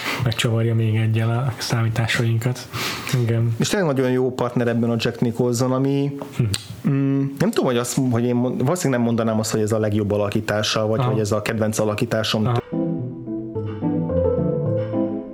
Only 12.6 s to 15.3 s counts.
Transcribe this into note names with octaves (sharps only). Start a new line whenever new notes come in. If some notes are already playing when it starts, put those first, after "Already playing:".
Already playing: B4
E3 G#3 C4 E4
B2
A3 E4
G#2 A4
E3 B3 D4
F2 C5
B4
A4
B4
D3 F3 A3
A2 C5
G#3 C4 E4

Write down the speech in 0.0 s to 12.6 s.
megcsavarja még egyel a számításainkat. Igen. És tényleg nagyon jó partner ebben a Jack Nicholson, ami mm, nem tudom, hogy, azt, hogy én valószínűleg nem mondanám azt, hogy ez a legjobb alakítása, vagy Aha. hogy ez a kedvenc alakításom Aha.